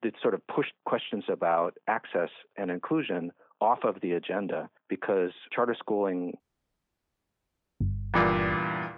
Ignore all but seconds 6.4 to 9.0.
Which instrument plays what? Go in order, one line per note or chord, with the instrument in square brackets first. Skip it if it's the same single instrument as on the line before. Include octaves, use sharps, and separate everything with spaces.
[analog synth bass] G1
[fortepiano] E2 G2 A#2